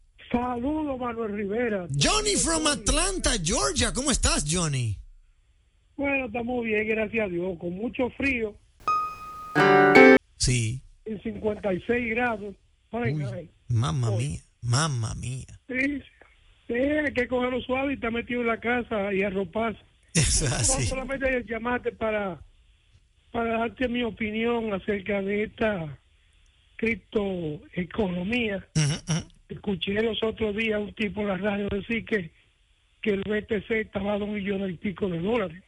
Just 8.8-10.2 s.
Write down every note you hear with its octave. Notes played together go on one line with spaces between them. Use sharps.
D#6
D3 F#3 G3
C4 G4 A4 C#7